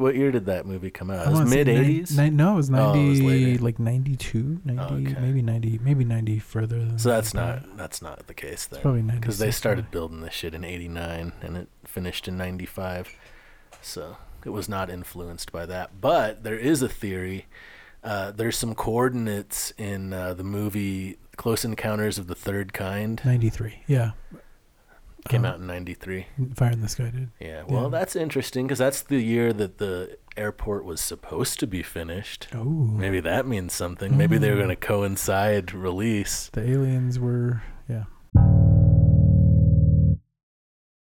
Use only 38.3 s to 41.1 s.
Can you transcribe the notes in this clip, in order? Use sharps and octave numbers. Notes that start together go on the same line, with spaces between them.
D#1 G2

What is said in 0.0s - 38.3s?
What year did that movie come out? I It was mid nine- eighties. nine- no, it was Oh, it ninety, was later. like 92, 90, Okay. maybe ninety, maybe ninety further than. so that's that. not that's not the case It's probably ninety. because they started building this shit in 89 and it finished in 95 so it was not influenced by that but there is a theory uh, there's some coordinates in uh, the movie close encounters of the third kind ninety three. Yeah, came Uh, out in 93 Fire in the Sky did. yeah well Yeah. that's interesting because that's the year that the airport was supposed to be finished Oh, maybe that means something maybe they were Mm. going to coincide release the aliens were yeah.